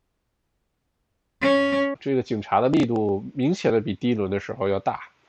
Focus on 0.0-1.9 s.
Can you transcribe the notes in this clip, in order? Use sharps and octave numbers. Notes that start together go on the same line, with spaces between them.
C#4